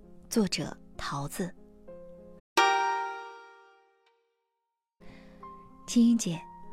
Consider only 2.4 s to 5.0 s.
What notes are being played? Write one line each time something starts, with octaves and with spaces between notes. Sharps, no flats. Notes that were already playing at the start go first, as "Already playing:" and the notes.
G4 A#4